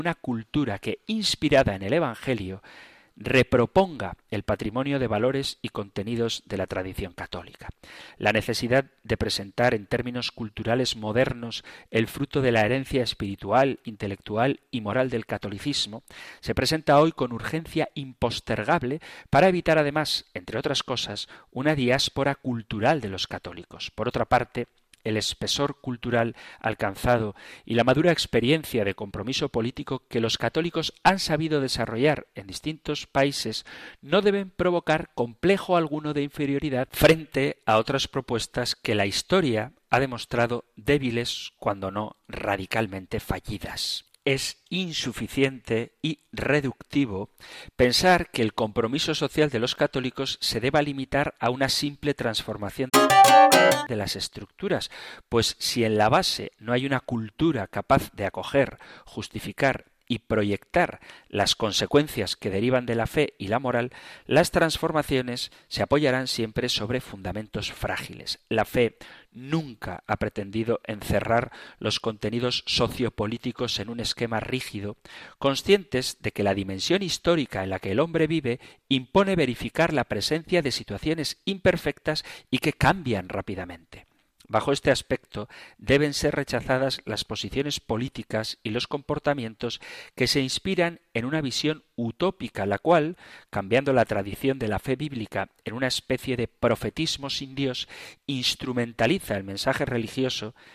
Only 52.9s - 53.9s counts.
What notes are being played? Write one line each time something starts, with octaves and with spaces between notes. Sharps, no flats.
C#4 F4 G#4 D#5
G4 D5
D4 G4 C#5
E3 F#3 C#4 D#4
D4